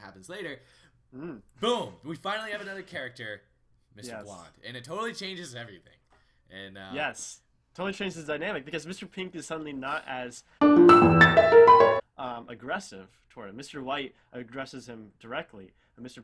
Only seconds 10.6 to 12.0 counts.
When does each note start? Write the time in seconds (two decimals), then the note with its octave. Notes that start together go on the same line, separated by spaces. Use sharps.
10.61 D4
10.76 F3
10.89 E6
11.02 E2
11.21 A6
11.37 E5
11.52 A#4
11.67 B5
11.80 C#5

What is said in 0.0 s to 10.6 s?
happens later. Boom! We finally have another character, Mr. Mm. Yes. Blonde, and it totally changes everything. And uh, Yes, totally changes the dynamic because Mr. Pink is suddenly not as